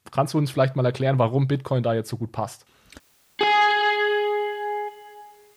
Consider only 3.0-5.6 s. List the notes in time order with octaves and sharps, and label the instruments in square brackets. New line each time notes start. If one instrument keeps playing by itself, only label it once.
[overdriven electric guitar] G#4 G#5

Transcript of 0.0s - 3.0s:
Kannst du uns vielleicht mal erklären, warum Bitcoin da jetzt so gut passt?